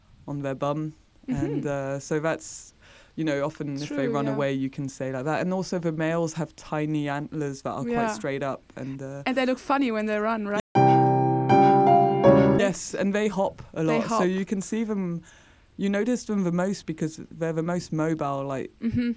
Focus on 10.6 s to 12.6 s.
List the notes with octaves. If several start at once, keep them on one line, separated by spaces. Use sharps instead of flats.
C2 C3 E3 G3 G5
C#2 C#3 G3 G5
F5
E1 E2 C#3 E3 G3 C#5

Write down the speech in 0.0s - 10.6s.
on their bum and uh, so that's you know often if they run yeah. away you can say like that and also the males have tiny antlers that are Yeah. quite straight up and uh, And they look funny when they run, right?